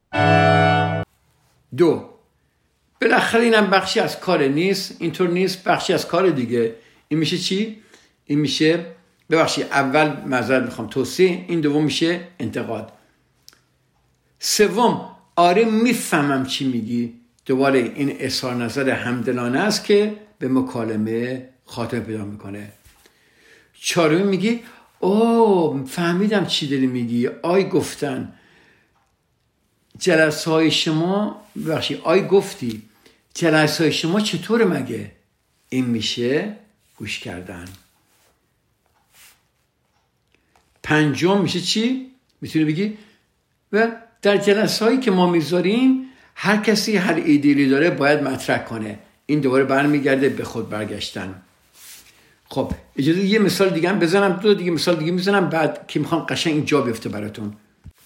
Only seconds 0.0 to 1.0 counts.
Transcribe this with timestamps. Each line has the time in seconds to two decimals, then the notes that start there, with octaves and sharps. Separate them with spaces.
0.14 G#2 E3 D4 E4 F#5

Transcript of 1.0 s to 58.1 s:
دو بالاخره اینم بخشی از کار نیست اینطور نیست بخشی از کار دیگه. این میشه چی؟ این میشه ببخشید اول معذرت می‌خوام توصیه این دوم میشه انتقاد. سوم آره می‌فهمم چی میگی. دوباره این اظهار نظر همدلانه است که به مکالمه خاتمه پیدا می‌کنه. چهارمی میگی او فهمیدم چی داری میگی. آی گفتن. جلسه های شما بخشی آی گفتی. جلسه های شما چطور مگه؟ این میشه گوش کردن. پنجم میشه چی؟ می‌تونی بگی؟ و در جلسه هایی که ما می‌ذاریم هر کسی هر ایدیلی داره باید مطرح کنه. این دوباره برمیگرده به خود برگشتن. خب اجازه یه مثال دیگه هم بزنم دو دیگه مثال دیگه می‌زنم بعد که می‌خوام قشنگ اینجا بیفته براتون.